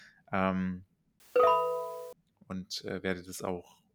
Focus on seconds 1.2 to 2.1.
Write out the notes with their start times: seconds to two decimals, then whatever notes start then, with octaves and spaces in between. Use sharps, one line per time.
1.36 B4
1.39 A4
1.43 E5
1.47 B5